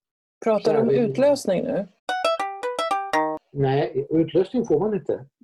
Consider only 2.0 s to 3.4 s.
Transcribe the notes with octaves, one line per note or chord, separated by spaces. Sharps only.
F#5
E5
G4
B4
E5
G4
D#3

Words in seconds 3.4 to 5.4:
Nej, utlösning får man inte.